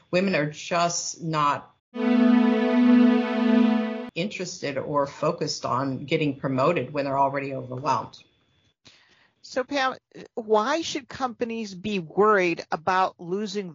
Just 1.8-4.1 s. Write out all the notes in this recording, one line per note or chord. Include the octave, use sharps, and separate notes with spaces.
A3 B3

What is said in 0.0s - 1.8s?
women are just not